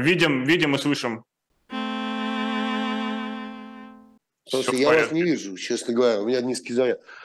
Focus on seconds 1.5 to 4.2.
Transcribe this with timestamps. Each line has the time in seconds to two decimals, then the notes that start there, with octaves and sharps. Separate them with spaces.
1.71 A3 C4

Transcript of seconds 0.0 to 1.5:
Видим, видим и слышим.